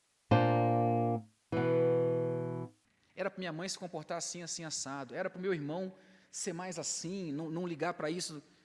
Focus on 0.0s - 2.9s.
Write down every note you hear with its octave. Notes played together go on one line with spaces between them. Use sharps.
A#2 A#3 D4 C5 A5
B2 E3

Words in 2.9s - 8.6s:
Era para minha mãe se comportar assim, assim, assado. Era para meu irmão ser mais assim, não, não ligar para isso.